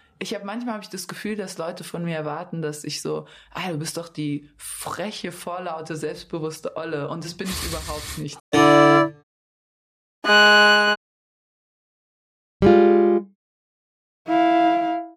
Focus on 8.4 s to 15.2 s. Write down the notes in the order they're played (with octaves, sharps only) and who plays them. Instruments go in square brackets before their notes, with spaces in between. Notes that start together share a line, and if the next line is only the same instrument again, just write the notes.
[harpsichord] D3 [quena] E4 [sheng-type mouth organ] D5
[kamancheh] G#3 F#6
[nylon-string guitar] G3 G#3 F4
[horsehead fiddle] E4 F5